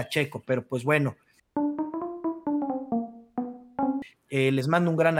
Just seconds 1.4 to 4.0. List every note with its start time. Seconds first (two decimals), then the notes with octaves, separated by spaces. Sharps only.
1.57 D4
1.79 D#4
1.94 E4
2.02 F4
2.24 E4
2.47 D4
2.62 C#4
2.70 C4
2.92 A#3
3.38 B3
3.79 C#4
3.83 C4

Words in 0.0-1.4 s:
a Checo, pero pues bueno,